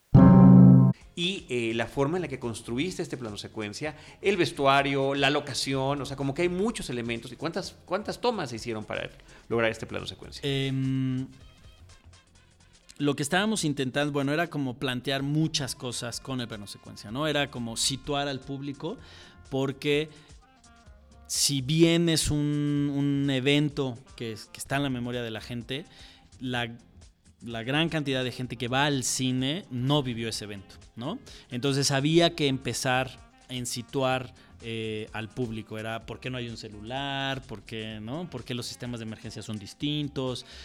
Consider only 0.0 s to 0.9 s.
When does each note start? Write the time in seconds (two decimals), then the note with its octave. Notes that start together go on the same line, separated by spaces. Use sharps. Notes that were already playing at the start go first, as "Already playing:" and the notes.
0.14 C3 F#3 C4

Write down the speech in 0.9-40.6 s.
y eh, la forma en la que construiste este plano secuencia, el vestuario, la locación, o sea, como que hay muchos elementos. ¿Y cuántas, cuántas tomas se hicieron para lograr este plano secuencia? Eh, lo que estábamos intentando, bueno, era como plantear muchas cosas con el plano secuencia, ¿no? Era como situar al público, porque si bien es un, evento que, que, está en la memoria de la gente, la, la, gran cantidad de gente que va al cine no vivió ese evento, ¿no? Entonces había que empezar en situar eh, al público. Era por qué no hay un celular, por qué, ¿no? ¿Por qué los sistemas de emergencia son distintos,